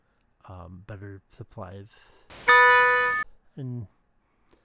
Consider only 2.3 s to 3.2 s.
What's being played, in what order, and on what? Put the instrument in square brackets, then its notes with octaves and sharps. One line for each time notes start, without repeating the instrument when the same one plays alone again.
[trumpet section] B4 [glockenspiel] D#6 A6 C#7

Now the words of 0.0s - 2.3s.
um, better supplies,